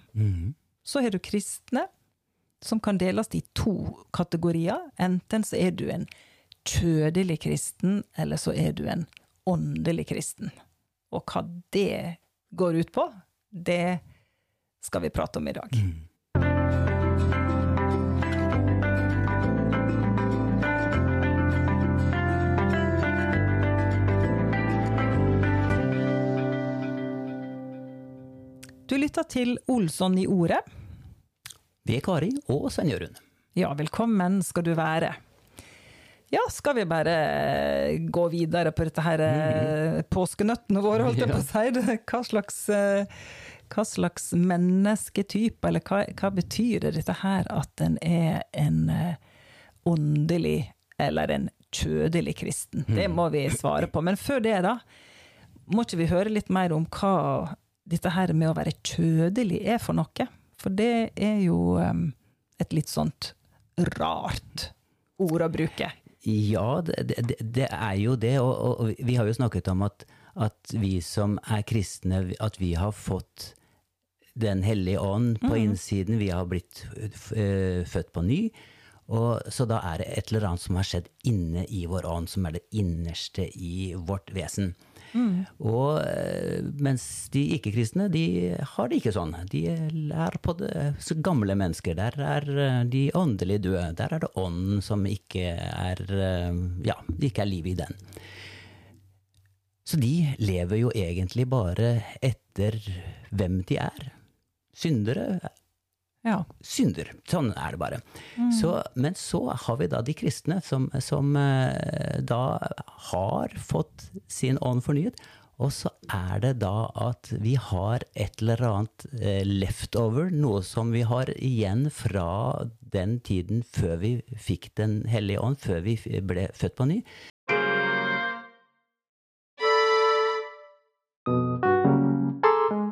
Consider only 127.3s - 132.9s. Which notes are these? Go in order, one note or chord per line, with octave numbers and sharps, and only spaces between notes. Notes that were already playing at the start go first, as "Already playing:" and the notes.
C#3 F#3 G3 A#3 G#4 C5 D7
A4 D5 B5
F2 B2 D#6
G2 F#4
C#3 F#3 G3 A#3 C#4
G#4 A4 A#5 C6 D6 E6
G#3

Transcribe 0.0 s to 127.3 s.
Mm. Så har du kristne, som kan deles i to kategorier. Enten så er du en kjødelig kristen, eller så er du en åndelig kristen. Og hva det går ut på, det skal vi prate om i dag. Du lytter til Olsson i ordet. Vi er Kari og Svein Jørund. Ja, velkommen skal du være. Ja, skal vi bare gå videre på dette her eh, påskenøttene våre, holdt jeg på å si? Hva slags, eh, hva slags mennesketype, eller hva, hva betyr det dette her at en er en eh, åndelig eller en kjødelig kristen? Det må vi svare på. Men før det, da, må ikke vi høre litt mer om hva dette her med å være kjødelig er for noe? For det er jo eh, et litt sånt rart ord å bruke. Ja, det, det, det er jo det, og, og vi har jo snakket om at, at vi som er kristne, at vi har fått Den hellige ånd på innsiden, vi har blitt eh, født på ny. Og, så da er det et eller annet som har skjedd inne i vår ånd, som er det innerste i vårt vesen. Og eh, mens de ikke-kristne, de har det ikke sånn. De er på det så gamle mennesker. Der er eh, de åndelig døde. Der er det ånden som ikke er Ja, det ikke er liv i den. Så de lever jo egentlig bare etter hvem de er. Syndere Ja. synder. Sånn er det bare. Så, men så har vi da de kristne som, som eh, da har fått sin ånd fornyet. Og så er det da at vi har et eller annet eh, leftover, noe som vi har igjen fra den tiden før vi fikk Den hellige ånd, før vi ble født på ny.